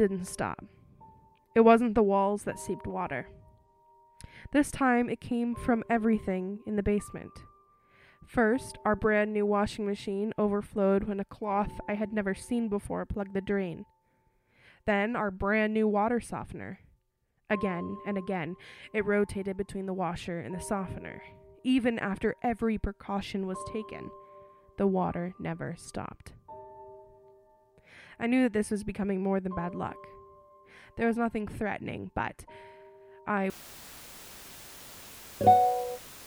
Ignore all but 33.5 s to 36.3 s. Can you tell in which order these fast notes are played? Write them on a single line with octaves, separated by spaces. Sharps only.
C#5 B4 F#5